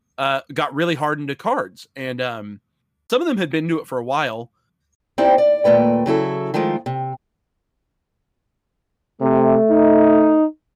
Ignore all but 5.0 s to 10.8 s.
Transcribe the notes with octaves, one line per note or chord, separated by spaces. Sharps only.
C4 D#4 E4 G4 C5 D5
D5
D#2 A#2 A3 B4 G5
C#3 F#3 E4 A4
D#3 F3 G#3 A3 F4
C3
C3 A3
D#4